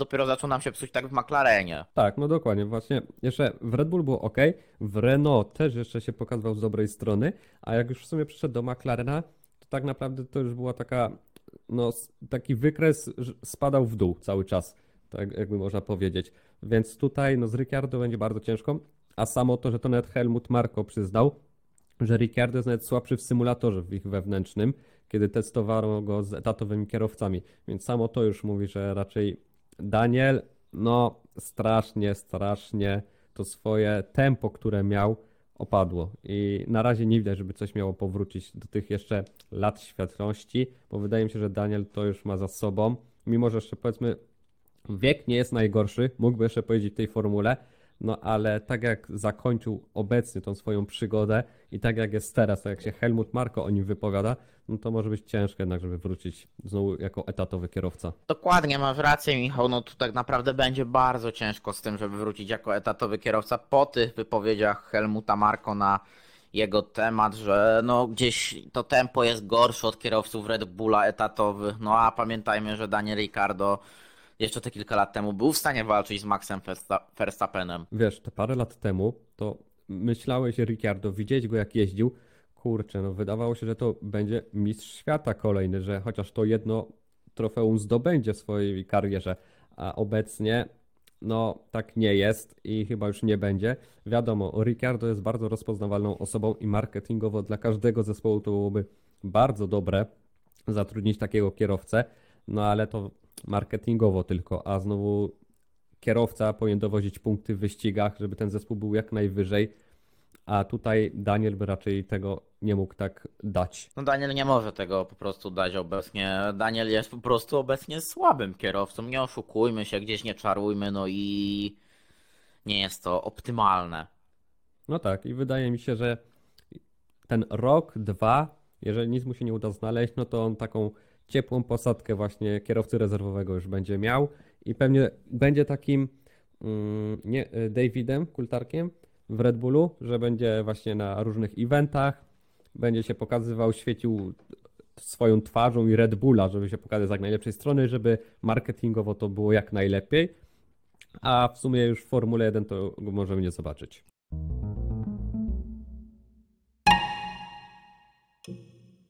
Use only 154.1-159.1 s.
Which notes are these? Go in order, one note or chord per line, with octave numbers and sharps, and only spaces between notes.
D#2
B1
G#2
A#1
A2
G#3
A1
A3
B1
G#5 A#5